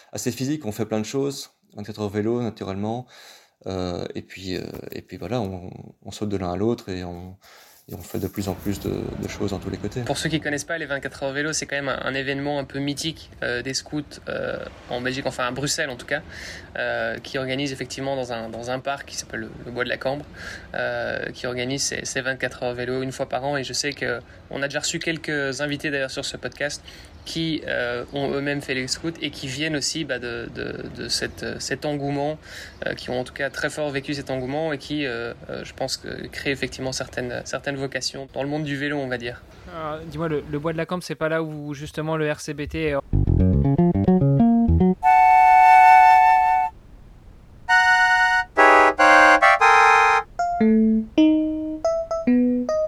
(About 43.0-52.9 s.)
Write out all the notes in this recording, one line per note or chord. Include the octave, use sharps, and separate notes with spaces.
G1
E1
F#2
C#2
C#3
F3
G2
F#3
C#3
A#3
E2
F#3
F#5 A5
F#5 A#5 F#6
D#4 G4 G#4 B4 C#5 E5
D#4 C5 C#5 F5 G5 F#6
D5 E5 F5 G5 C#6
A4 A#4 G5 G#5 C6 D#6
F5
A3
D#4
E5
E5
B3
D#5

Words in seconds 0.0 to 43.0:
assez physique. On fait plein de choses. 24 heures vélo, naturellement. Euh, et puis et puis voilà, on, on saute de l'un à l'autre et on et on fait de plus en plus de, de, choses dans tous les côtés. Pour ceux qui connaissent pas les 24 heures vélo, c'est quand même un, événement un peu mythique euh, des scouts euh, en Belgique, enfin à Bruxelles en tout cas, euh, qui organise effectivement dans un, dans un parc qui s'appelle le, le, Bois de la Cambre, euh, qui organise ces, ces, 24 heures vélo une fois par an. Et je sais que on a déjà reçu quelques invités d'ailleurs sur ce podcast qui euh, ont eux-mêmes fait les scouts et qui viennent aussi bah, de, de, de cette, cet engouement, euh, qui ont en tout cas très fort vécu cet engouement et qui, euh, je pense, que créent effectivement certaines, certaines vocations dans le monde du vélo, on va dire. Dis-moi, le, le, Bois de la Cambre, c'est pas là où justement le RCBT a